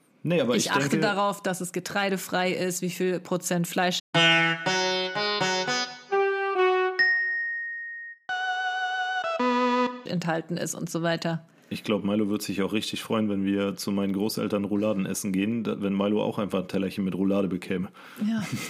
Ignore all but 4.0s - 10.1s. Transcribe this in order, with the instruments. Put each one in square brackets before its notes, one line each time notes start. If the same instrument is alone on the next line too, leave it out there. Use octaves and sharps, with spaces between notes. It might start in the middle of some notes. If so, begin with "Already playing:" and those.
[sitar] E3
F#3
G#3
F#3
B3
[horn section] G4
F#4
[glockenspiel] A#6
[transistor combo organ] F#5
E5
B3